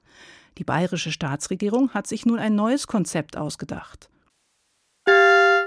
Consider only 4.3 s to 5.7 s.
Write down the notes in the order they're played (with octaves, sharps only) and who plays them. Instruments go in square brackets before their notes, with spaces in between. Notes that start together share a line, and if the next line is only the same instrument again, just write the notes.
[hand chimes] G4 A6 [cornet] F5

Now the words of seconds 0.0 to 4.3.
Die bayerische Staatsregierung hat sich nun ein neues Konzept ausgedacht.